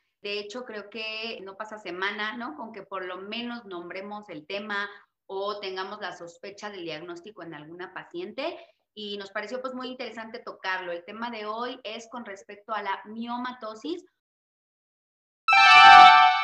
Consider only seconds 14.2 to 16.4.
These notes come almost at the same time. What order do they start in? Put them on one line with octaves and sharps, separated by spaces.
E6 G5 A5 D6 F#5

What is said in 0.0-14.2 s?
De hecho, creo que no pasa semana, ¿no? Con que por lo menos nombremos el tema o tengamos la sospecha del diagnóstico en alguna paciente y nos pareció pues muy interesante tocarlo. El tema de hoy es con respecto a la miomatosis